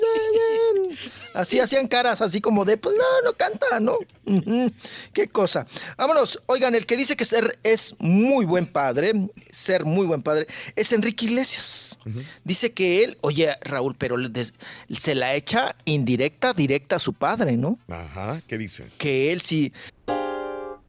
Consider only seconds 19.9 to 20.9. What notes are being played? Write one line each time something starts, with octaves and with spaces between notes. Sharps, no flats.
D4 G4 G#4 C5 D5 F5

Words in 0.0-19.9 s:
Así hacían caras, así como de, pues no, no canta, ¿no? Qué cosa. Vámonos. Oigan, el que dice que ser es muy buen padre, ser muy buen padre, es Enrique Iglesias. Dice que él, oye, Raúl, pero se la echa indirecta, directa a su padre, ¿no? Ajá, ¿qué dice? que él sí,